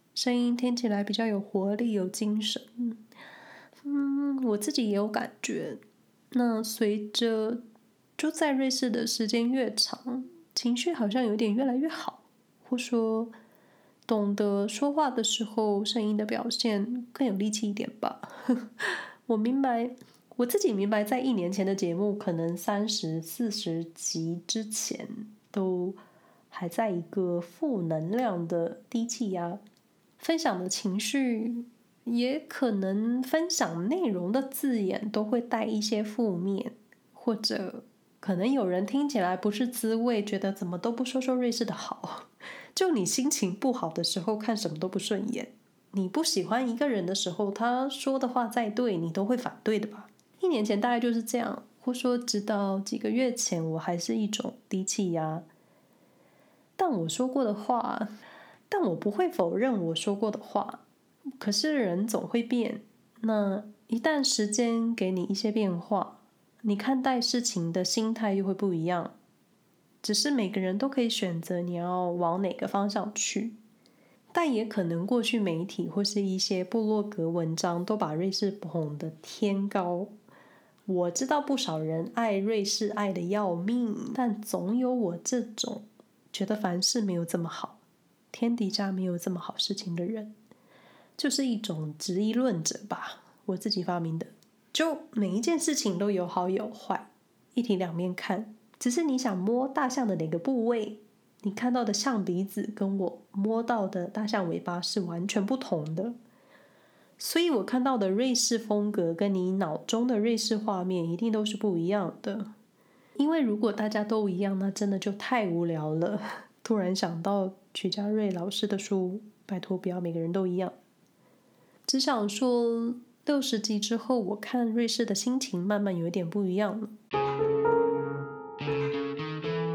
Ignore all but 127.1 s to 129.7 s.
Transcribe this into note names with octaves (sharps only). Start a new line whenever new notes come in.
C#3 G#4
A4
A#4
D3
C#3 A4
C#3
D#3
E3 A4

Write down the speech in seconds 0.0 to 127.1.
声音听起来比较有活力、有精神，嗯，我自己也有感觉。那随着住在瑞士的时间越长，情绪好像有点越来越好，或说懂得说话的时候，声音的表现更有力气一点吧。我明白，我自己明白，在一年前的节目，可能三十四十集之前，都还在一个负能量的低气压。分享的情绪，也可能分享内容的字眼都会带一些负面，或者可能有人听起来不是滋味，觉得怎么都不说说瑞士的好。就你心情不好的时候，看什么都不顺眼；你不喜欢一个人的时候，他说的话再对，你都会反对的吧？一年前大概就是这样，或说直到几个月前，我还是一种低气压，但我说过的话。但我不会否认我说过的话，可是人总会变。那一旦时间给你一些变化，你看待事情的心态又会不一样。只是每个人都可以选择你要往哪个方向去，但也可能过去媒体或是一些部落格文章都把瑞士捧得天高。我知道不少人爱瑞士爱得要命，但总有我这种觉得凡事没有这么好。天底下没有这么好事情的人，就是一种质疑论者吧，我自己发明的。就每一件事情都有好有坏，一体两面看。只是你想摸大象的哪个部位，你看到的象鼻子跟我摸到的大象尾巴是完全不同的。所以我看到的瑞士风格跟你脑中的瑞士画面一定都是不一样的。因为如果大家都一样，那真的就太无聊了。突然想到曲家瑞老师的书，拜托不要每个人都一样。只想说，六十集之后，我看瑞士的心情慢慢有点不一样了。